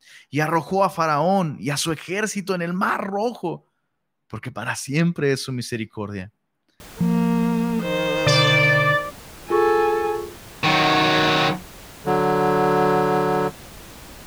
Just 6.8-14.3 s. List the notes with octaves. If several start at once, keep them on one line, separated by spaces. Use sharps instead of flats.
F3 A#3
D#3 C5
B2 D3 D5
F4 G#4 A4 G#5 C#6
D#3 F#3
D3 F#3